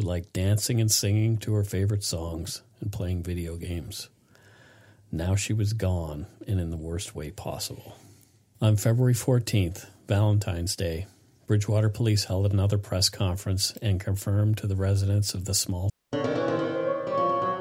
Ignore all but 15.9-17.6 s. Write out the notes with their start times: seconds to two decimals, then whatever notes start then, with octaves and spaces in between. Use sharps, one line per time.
16.12 D3 C#5
16.24 D#3
16.35 E3 C#5
16.47 D#3 C5
16.59 D#3 B4
16.72 C5
16.83 C#5
16.95 D5
17.06 G3 C#5
17.17 F3
17.29 F3
17.42 F#3